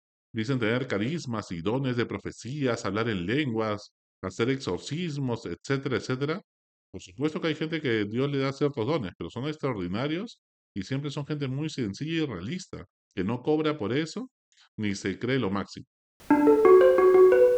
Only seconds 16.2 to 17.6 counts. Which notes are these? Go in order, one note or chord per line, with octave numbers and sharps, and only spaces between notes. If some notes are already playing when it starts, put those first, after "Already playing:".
D4
A4
F#4
C5
F#4
F#4
B4